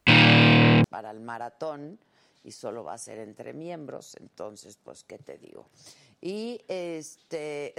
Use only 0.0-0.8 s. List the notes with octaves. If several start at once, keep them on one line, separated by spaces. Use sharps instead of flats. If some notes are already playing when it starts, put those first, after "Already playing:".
A#2 D#3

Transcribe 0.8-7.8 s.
para el maratón y solo va a ser entre miembros. Entonces, pues, ¿qué te digo? Y este